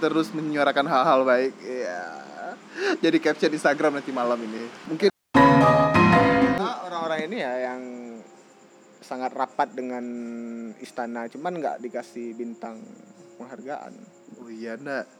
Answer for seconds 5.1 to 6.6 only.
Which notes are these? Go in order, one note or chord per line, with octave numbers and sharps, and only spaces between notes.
D#2 C#3 B4 C#5 B5 A#6
D#5 G#5 D6 D#6
A#1 F2 G#2 C6 A#6 D#7
A1 B4 F5 A#6
C4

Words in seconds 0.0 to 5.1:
terus menyuarakan hal-hal baik. Iya. Jadi caption Instagram nanti malam ini. Mungkin